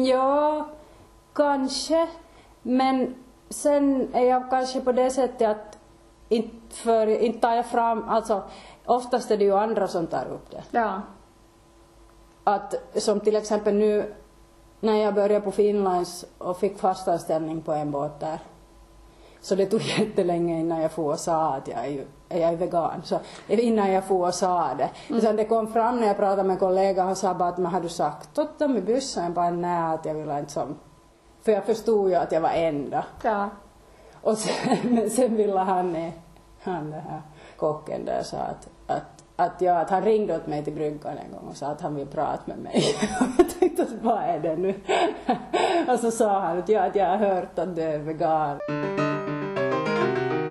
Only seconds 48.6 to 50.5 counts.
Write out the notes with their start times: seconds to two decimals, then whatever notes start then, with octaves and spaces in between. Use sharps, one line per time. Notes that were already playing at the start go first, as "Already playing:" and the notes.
Already playing: D5
48.68 D3
48.83 G3
48.97 D3 D#5
49.12 G3
49.27 D3
49.42 G3
49.56 C3 C#5
49.71 D#3 C5
49.86 G#3 A#4
49.96 F4
50.01 C3 F#4
50.15 C3 F#4
50.30 D#3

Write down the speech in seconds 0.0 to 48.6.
Ja, kanske. Men sen är jag kanske på det sättet att inte, för, inte tar jag fram, alltså oftast är det ju andra som tar upp det. Ja. Att som till exempel nu när jag började på Finlands och fick fast anställning på en båt där. Så det tog jättelänge innan jag får och sa att jag är, ju, jag är vegan. Så innan jag får och sa det. Mm. Sen det kom fram när jag pratade med kollega och sa bara att men har du sagt åt dem i bussen? Jag bara nej att jag vill inte som... För jag förstod ju att jag var enda. Ja. Och sen, men sen ville han, han det här kocken där sa att, att, att, ja, att han ringde åt mig till bryggan en gång och sa att han vill prata med mig. jag tänkte att vad är det nu? och så sa han att, ja, att jag har hört att du är vegan.